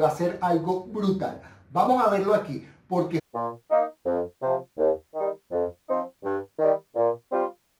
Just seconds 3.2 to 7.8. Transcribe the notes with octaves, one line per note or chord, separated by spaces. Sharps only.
A#2
A#3 D#4
F2
C3 F3
D#2
D#3 G3 D#4
F2
F3 C4 D#4
G2
D#3 G3
A#2
G3 C4 F4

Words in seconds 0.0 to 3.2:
va a ser algo brutal. Vamos a verlo aquí, porque